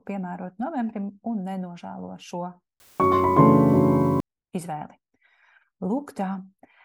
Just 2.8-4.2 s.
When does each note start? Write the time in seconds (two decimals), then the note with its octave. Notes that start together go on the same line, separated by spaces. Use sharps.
3.00 F#2 C#6
3.12 C6
3.24 B5
3.36 C#3 E3 A3 D4 C6
3.73 F#2